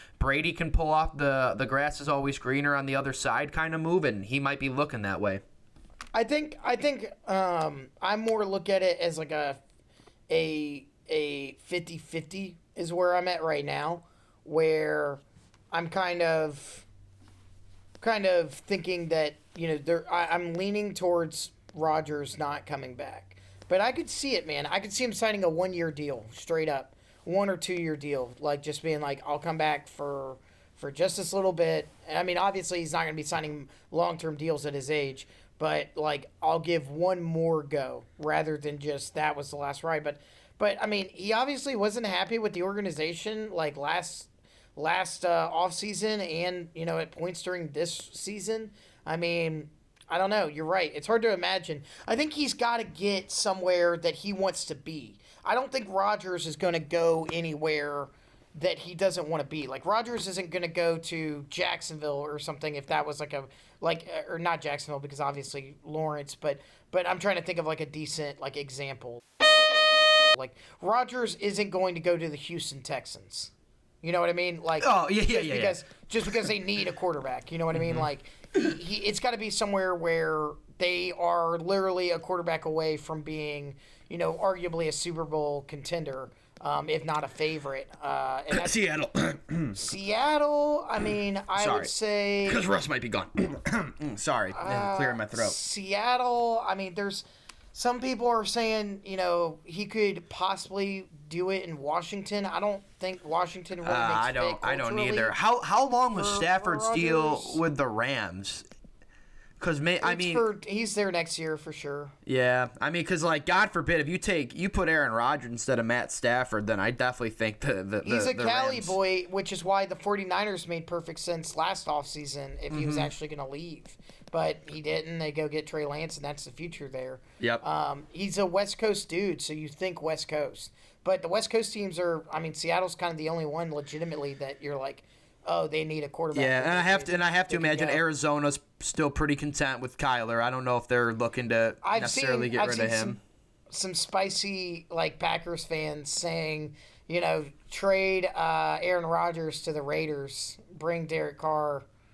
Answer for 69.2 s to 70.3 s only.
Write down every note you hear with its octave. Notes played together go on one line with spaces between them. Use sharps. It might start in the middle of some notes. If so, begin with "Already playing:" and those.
D#5
D#5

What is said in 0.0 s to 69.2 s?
Brady can pull off the the grass is always greener on the other side kind of move, and he might be looking that way. I think I think um, I more look at it as like a a a 50-50 is where I'm at right now, where I'm kind of kind of thinking that you know I, I'm leaning towards Rodgers not coming back, but I could see it, man. I could see him signing a one year deal straight up, one or two year deal, like just being like, I'll come back for for just this little bit. I mean, obviously he's not going to be signing long term deals at his age, but like I'll give one more go rather than just that was the last ride. But but I mean, he obviously wasn't happy with the organization like last last uh, off season and you know at points during this season. I mean, I don't know. You're right. It's hard to imagine. I think he's got to get somewhere that he wants to be. I don't think Rodgers is going to go anywhere that he doesn't want to be. Like Rodgers isn't going to go to Jacksonville or something if that was like a like uh, or not Jacksonville because obviously Lawrence, but but I'm trying to think of like a decent like example.